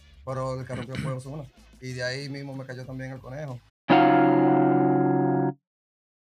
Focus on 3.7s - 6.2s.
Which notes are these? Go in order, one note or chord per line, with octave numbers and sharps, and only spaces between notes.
C#3 F#3 D#4 F4 F5 F#5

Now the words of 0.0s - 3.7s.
Pero el que rompió fue Osuna. Y de ahí mismo me cayó también el conejo.